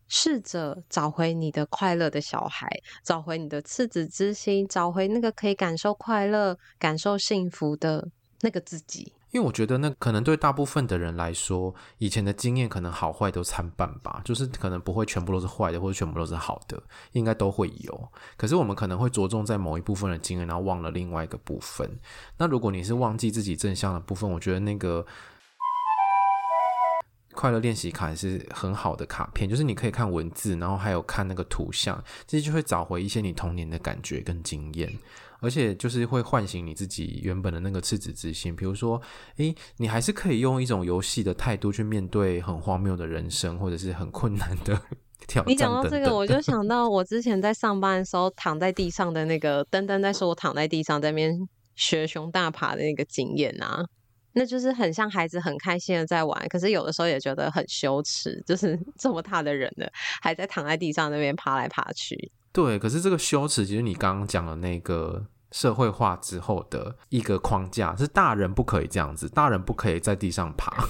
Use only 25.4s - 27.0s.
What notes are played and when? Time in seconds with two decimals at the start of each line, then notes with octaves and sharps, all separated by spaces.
25.60 B5 C6
25.73 C6
25.85 A5
25.98 G5
26.11 B5
26.50 E5
26.60 F#5
26.76 F#5
26.84 E5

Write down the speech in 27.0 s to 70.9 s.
快乐练习卡也是很好的卡片，就是你可以看文字，然后还有看那个图像，其实就会找回一些你童年的感觉跟经验，而且就是会唤醒你自己原本的那个赤子之心。比如说，诶，你还是可以用一种游戏的态度去面对很荒谬的人生，或者是很困难的挑战。你讲到这个，我就想到我之前在上班的时候躺在地上的那个登登在说我躺在地上在那边学熊大爬的那个经验啊。那就是很像孩子很开心的在玩，可是有的时候也觉得很羞耻，就是 这么大的人了，还在躺在地上那边爬来爬去。对，可是这个羞耻，其实你刚刚讲的那个社会化之后的一个框架，是大人不可以这样子，大人不可以在地上爬。